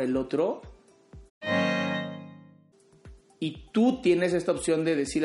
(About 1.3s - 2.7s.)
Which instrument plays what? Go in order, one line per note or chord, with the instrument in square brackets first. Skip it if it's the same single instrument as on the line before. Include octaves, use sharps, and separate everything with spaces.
[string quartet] G#2 D#3 F#3 A#3 C#4 C5 D#5